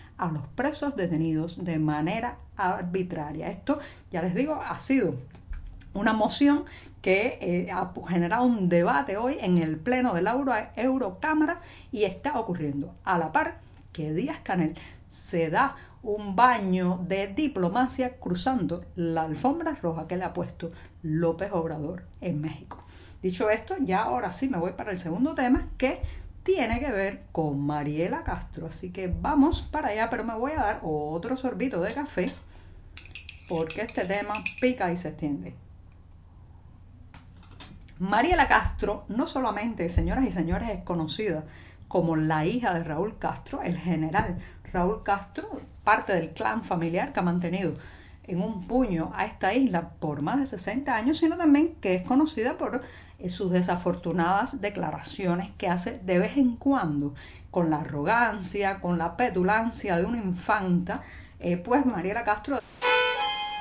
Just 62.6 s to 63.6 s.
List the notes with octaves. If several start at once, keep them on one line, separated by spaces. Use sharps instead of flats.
A4 B4
G#5 C6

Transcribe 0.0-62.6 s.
a los presos detenidos de manera arbitraria. Esto, ya les digo, ha sido una moción que eh, ha generado un debate hoy en el pleno de la Euro, Eurocámara y está ocurriendo a la par que Díaz Canel se da un baño de diplomacia cruzando la alfombra roja que le ha puesto López Obrador en México. Dicho esto, ya ahora sí me voy para el segundo tema que tiene que ver con Mariela Castro. Así que vamos para allá, pero me voy a dar otro sorbito de café porque este tema pica y se extiende. Mariela Castro no solamente, señoras y señores, es conocida como la hija de Raúl Castro, el general Raúl Castro, parte del clan familiar que ha mantenido en un puño a esta isla por más de 60 años, sino también que es conocida por eh, sus desafortunadas declaraciones que hace de vez en cuando, con la arrogancia, con la petulancia de una infanta, eh, pues Mariela Castro